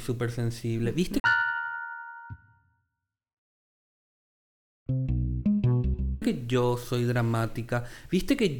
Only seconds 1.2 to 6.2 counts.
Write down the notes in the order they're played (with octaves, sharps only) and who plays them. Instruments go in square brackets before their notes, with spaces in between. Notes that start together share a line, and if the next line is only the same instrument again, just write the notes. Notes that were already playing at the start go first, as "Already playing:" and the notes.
[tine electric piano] A#5 F6 F#6 A6
[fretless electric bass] C3
B1
G#3
B2
C2
C2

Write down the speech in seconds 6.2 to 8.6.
que yo soy dramática, viste que